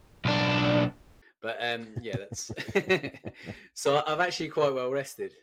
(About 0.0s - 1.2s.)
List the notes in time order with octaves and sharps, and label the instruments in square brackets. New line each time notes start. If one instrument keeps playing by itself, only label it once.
[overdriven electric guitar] B1 D4